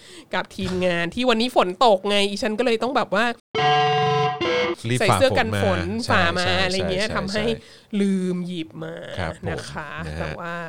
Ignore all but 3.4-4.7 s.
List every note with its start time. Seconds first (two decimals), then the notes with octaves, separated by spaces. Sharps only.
3.55 A4 F#5
4.41 F4 B4